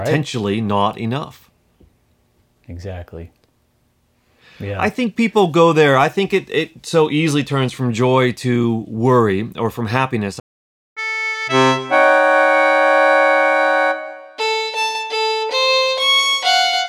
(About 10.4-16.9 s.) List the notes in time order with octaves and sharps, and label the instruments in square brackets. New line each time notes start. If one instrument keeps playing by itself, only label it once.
[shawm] A4
[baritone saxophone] C3 [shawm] E5
[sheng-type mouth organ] D#4 C#5 F#5 G5
[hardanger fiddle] A4
A5
A4
C5
C#6
F5 F#5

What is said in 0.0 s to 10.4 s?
potentially not enough. Exactly. Yeah. I think people go there. I think it, it so easily turns from joy to worry, or from happiness.